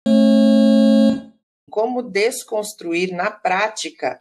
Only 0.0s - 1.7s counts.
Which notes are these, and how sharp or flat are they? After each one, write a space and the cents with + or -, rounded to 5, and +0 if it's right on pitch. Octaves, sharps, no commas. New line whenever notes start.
A3 +0 C#4 -40 C#5 -40